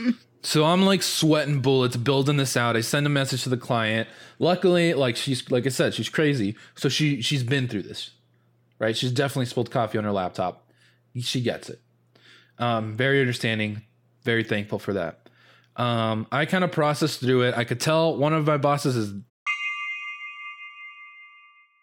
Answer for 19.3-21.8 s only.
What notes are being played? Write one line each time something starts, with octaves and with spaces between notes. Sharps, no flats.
D6 C7 C#7 D#7 F7